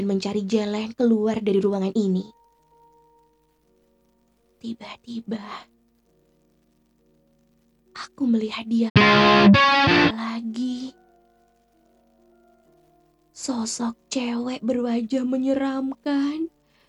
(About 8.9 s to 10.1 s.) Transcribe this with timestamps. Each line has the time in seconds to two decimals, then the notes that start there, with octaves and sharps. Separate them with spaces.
8.96 G#3 F4
9.54 C#4 C#5
9.87 F3 D4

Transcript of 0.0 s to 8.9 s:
mencari jalan keluar dari ruangan ini. Tiba-tiba, aku melihat dia